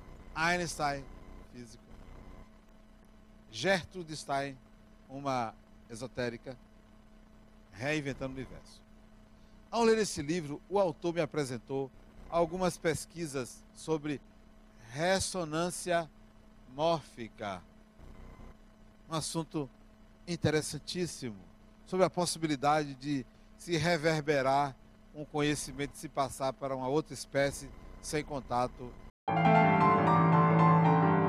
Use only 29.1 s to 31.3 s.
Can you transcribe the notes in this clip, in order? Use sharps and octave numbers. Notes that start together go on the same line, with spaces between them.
A1 G5
F5
A3 E5 G5
F5 A5
G2
D3 A5 C6
A1
A#5 D6
A1
D3 A5 C6
A1
A5 C6
A1
D3 G5 A#5
G2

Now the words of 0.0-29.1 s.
Einstein, físico, Gertrude Stein, uma esotérica, reinventando o universo. Ao ler esse livro, o autor me apresentou algumas pesquisas sobre ressonância mórfica. Um assunto interessantíssimo sobre a possibilidade de se reverberar um conhecimento, se passar para uma outra espécie sem contato